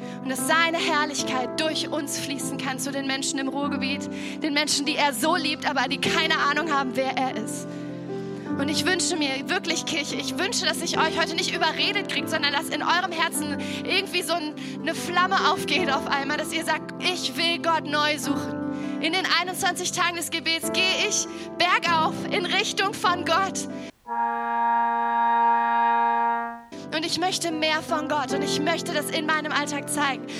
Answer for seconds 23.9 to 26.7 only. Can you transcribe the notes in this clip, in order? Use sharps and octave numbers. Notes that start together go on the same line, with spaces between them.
A#3 A#4 G#5 A#5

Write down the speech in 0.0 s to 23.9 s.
und dass seine Herrlichkeit durch uns fließen kann zu den Menschen im Ruhrgebiet, den Menschen, die er so liebt, aber die keine Ahnung haben, wer er ist. Und ich wünsche mir wirklich, Kirche, ich wünsche, dass ich euch heute nicht überredet kriegt, sondern dass in eurem Herzen irgendwie so eine Flamme aufgeht auf einmal, dass ihr sagt, ich will Gott neu suchen. In den 21 Tagen des Gebets gehe ich bergauf in Richtung von Gott.